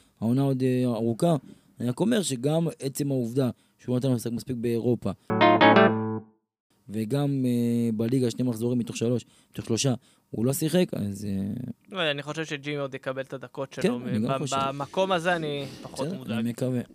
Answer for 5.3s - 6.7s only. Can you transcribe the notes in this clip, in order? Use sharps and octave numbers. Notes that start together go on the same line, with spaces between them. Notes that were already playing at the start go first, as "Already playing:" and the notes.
Already playing: A2 F#3
D#4 F4
A2 F#3 C#4 D#4
G3 A3